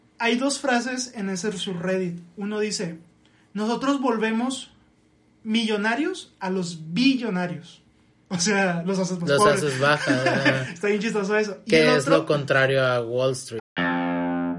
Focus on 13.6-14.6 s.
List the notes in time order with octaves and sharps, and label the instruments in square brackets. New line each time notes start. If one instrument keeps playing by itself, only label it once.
[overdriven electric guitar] F2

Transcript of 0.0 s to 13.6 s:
hay dos frases en ese subreddit. Uno dice, nosotros volvemos millonarios a los billonarios. O sea, los haces más Los pobres. haces baja. ¿verdad? Está bien chistoso eso. Que es otro, lo contrario a Wall Street.